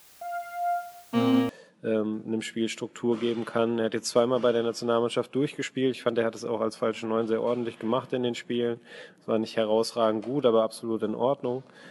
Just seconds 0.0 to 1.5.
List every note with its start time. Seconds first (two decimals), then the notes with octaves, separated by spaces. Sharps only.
0.21 F5
1.13 A#2 A#3 C4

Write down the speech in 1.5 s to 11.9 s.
ähm, einem Spiel Struktur geben kann. Er hat jetzt zweimal bei der Nationalmannschaft durchgespielt. Ich fand, er hat es auch als falsche Neun sehr ordentlich gemacht in den Spielen. Es war nicht herausragend gut, aber absolut in Ordnung.